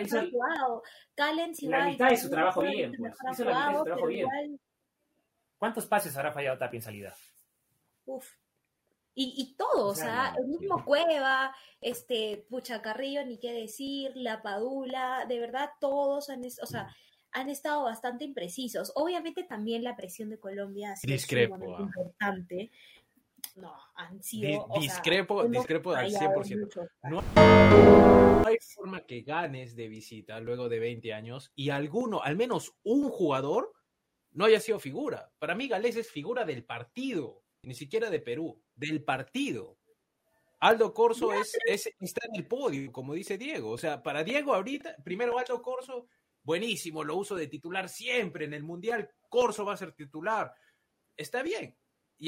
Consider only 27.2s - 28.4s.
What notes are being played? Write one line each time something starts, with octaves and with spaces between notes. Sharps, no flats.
G1 D#5
E2 G2 G#3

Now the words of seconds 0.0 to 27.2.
hizo ha jugado. Callens la igual, mitad de su trabajo fue de los bien, pues. Hizo la mitad de su trabajo bien. igual, ¿Cuántos pases habrá fallado Tapia en salida? uf. Y, y todo, o O sea, no, el mismo Cueva, este, Pucha Carrillo, ni qué decir, La Padula, de verdad todos han, es- o sea, han estado bastante imprecisos. Obviamente también la presión de Colombia ha sido Discrepo, ah. importante. No, han sido. O discrepo, discrepo al fallado 100%. mucho. No